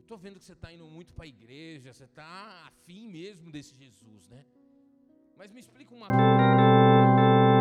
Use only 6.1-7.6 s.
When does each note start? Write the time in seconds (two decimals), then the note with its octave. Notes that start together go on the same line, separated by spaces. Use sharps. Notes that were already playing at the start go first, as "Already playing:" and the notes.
Already playing: B2 G3 C4
6.19 A4
6.39 A#4
6.59 A4
7.18 A4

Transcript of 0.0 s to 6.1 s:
estou vendo que você está indo muito para a igreja, você está afim mesmo desse Jesus, né? Mas me explica uma